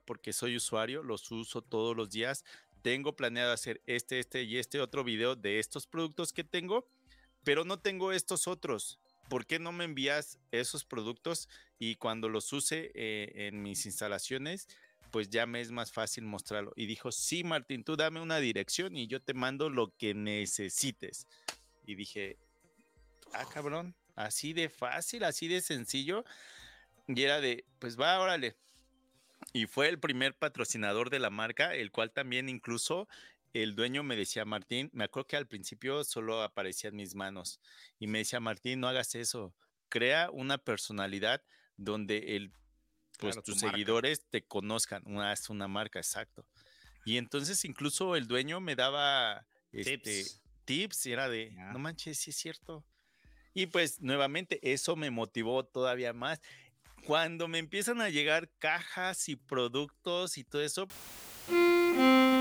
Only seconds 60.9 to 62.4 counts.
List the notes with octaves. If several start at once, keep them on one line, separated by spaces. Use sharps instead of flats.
F4
C4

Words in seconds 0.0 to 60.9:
porque soy usuario, los uso todos los días. Tengo planeado hacer este, este y este otro video de estos productos que tengo, pero no tengo estos otros. ¿Por qué no me envías esos productos y cuando los use eh, en mis instalaciones, pues ya me es más fácil mostrarlo? Y dijo, sí, Martín, tú dame una dirección y yo te mando lo que necesites. Y dije, ah, cabrón, así de fácil, así de sencillo. Y era de, pues va, órale. Y fue el primer patrocinador de la marca, el cual también incluso el dueño me decía, Martín, me acuerdo que al principio solo aparecían mis manos y me decía, Martín, no hagas eso, crea una personalidad donde el, pues tus seguidores te conozcan, una, es una marca, exacto. Y entonces incluso el dueño me daba este, tips. y era de, no manches, sí es cierto. Y pues nuevamente eso me motivó todavía más cuando me empiezan a llegar cajas y productos y todo eso,